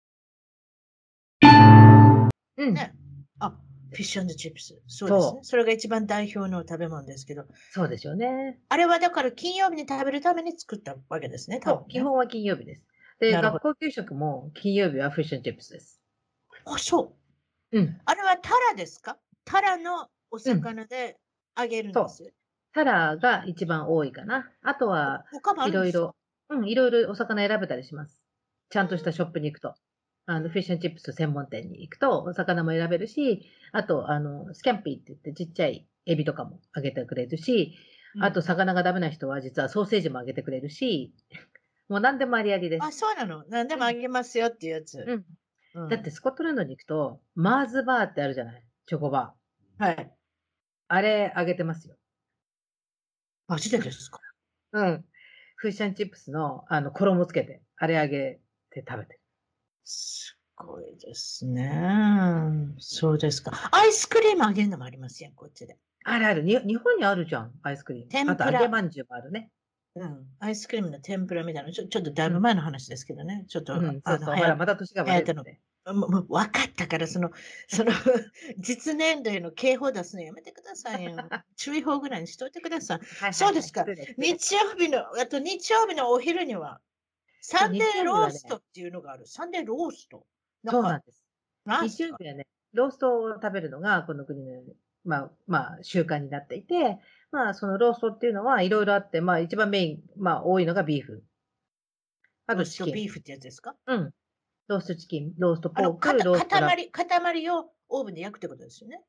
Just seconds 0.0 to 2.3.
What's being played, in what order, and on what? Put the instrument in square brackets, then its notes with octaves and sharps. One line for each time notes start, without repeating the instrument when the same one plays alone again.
[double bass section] A2 C3 [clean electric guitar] D4 A5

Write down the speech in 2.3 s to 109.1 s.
うん。ね。あ、フィッシュチップス。そうですね。それが一番代表の食べ物ですけど。そうでしょうね。あれはだから金曜日に食べるために作ったわけですね。多分ねそう、基本は金曜日です。で、学校給食も金曜日はフィッシュチップスです。あ、そう。うん。あれはタラですか？タラのお魚で揚げるんですよ。タラが一番多いかな。あとは、いろいろ、うん、いろいろお魚選べたりします。ちゃんとしたショップに行くと。あの、フィッシュチップス専門店に行くと、お魚も選べるし、あと、あの、スキャンピーって言ってちっちゃいエビとかもあげてくれるし、あと、魚がダメな人は実はソーセージもあげてくれるし、もう何でもありありです。あ、そうなの何でもあげますよっていうやつ。うん。うんだって、スコットランドに行くと、マーズバーってあるじゃない？チョコバー。はい。あれあげてますよ。マジでですか？うん。フィッシュチップスの、あの、衣つけて、あれあげて食べてる。すごいですね。そうですか。アイスクリームあげるのもありますやん、こっちで。あれある。に日本にあるじゃん、アイスクリーム。天ぷらあと揚げまんじゅうもあるね。うん。アイスクリームの天ぷらみたいな。ちょちょっとだいぶ前の話ですけどね。ちょっと、うん、あのら、また年がバレてるね。もうもう分かったから、その、その、実年齢の警報出すのやめてくださいよ。注意報ぐらいにしといてください。はいはいはいそうですか日曜日の、あと日曜日のお昼には、サンデーローストっていうのがある。サンデーロースト。かそうなんです。日曜日はね、ローストを食べるのが、この国の、まあ、まあ、習慣になっていて、まあ、そのローストっていうのは、いろいろあって、まあ、一番メイン、まあ、多いのがビーフ。あロースとチキン。トビーフってやつですか？うん。ローストチキン、ローストポーかク、ローストラ塊、塊をオーブンで焼くってことですよね。